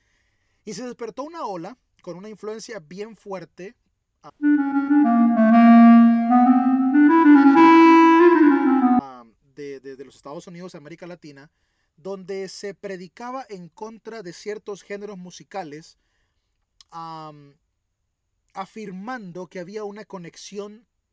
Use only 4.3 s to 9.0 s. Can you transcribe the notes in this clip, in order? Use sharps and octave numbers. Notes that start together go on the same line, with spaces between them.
D4
C#4
C#4
D4
A#3
A3
A#3
B3
C4
D4
E4
D4
C#4
C#4
E4
F4
E4
D#4
D4
C#4
C4
B3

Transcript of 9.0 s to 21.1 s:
de, los Estados Unidos América Latina, donde se predicaba en contra de ciertos géneros musicales, afirmando que había una conexión